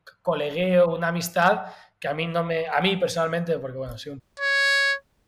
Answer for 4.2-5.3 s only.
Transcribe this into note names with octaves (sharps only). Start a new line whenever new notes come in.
C#5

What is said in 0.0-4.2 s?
colegueo, una amistad que a mí no me, a mí personalmente, porque bueno, soy un